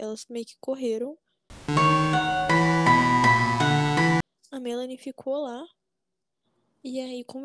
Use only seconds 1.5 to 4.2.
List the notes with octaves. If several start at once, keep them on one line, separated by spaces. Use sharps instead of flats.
D3
D#3 C#5
F#5
E3 B5
B2 B5
A#2 B5
D3 F#5
E3 B5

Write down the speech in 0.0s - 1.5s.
Elas meio que correram,